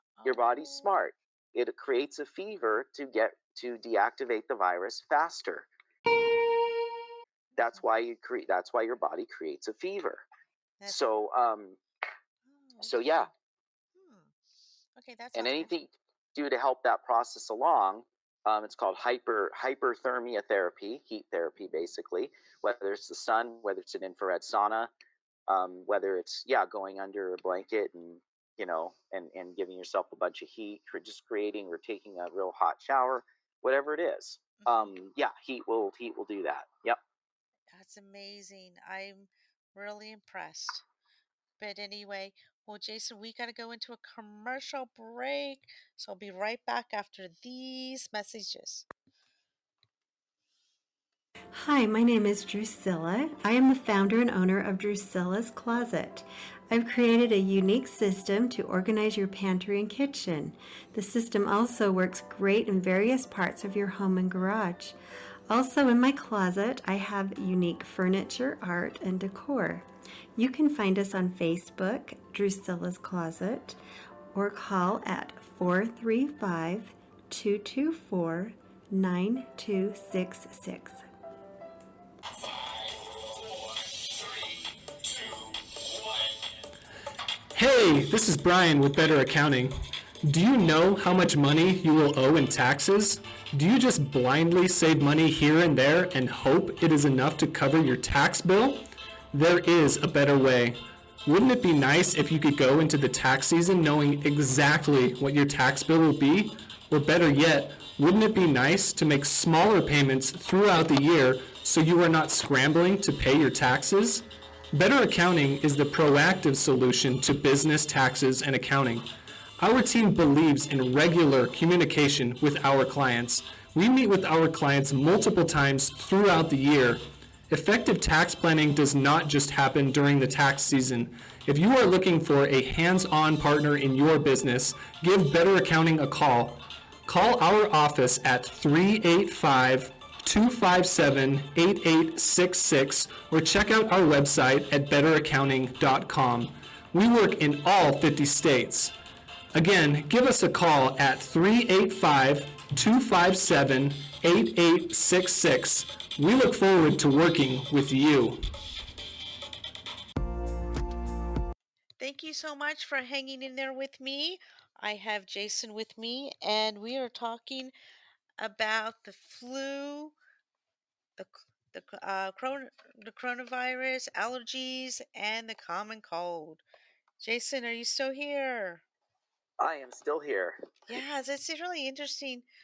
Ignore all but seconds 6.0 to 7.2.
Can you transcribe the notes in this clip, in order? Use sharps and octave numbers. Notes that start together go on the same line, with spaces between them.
A#4